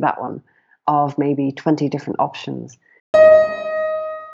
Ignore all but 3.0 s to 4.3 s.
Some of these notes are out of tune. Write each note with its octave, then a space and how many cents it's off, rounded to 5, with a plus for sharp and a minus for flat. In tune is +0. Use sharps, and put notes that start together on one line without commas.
D#5 +10